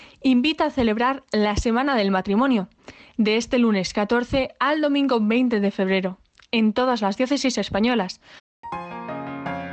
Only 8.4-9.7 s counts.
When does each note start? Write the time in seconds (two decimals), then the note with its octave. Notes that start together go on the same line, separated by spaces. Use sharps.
8.63 A#5
8.72 F3 G#5 C6
8.91 A#3
9.08 C#3 D#5
9.27 C#3
9.46 F2 C#5 F5